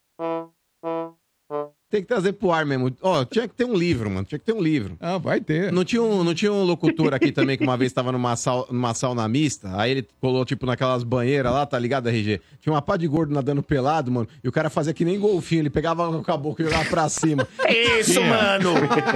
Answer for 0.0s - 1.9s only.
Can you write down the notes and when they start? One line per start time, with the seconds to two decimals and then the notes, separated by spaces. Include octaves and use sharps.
0.20 E3
0.84 E3
1.51 D3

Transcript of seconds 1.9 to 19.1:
tem que trazer pro ar mesmo. Ó, tinha que ter um livro, mano. Tinha que ter um livro. Ah, vai ter. Não tinha um, não tinha um locutor aqui também que uma vez tava numa, sal, numa sauna mista, aí ele colou, tipo, naquelas banheiras lá, tá ligado, RG? Tinha uma pá de gordo nadando pelado, mano, e o cara fazia que nem golfinho, ele pegava com a boca e jogava pra cima. Isso, Tinha. mano.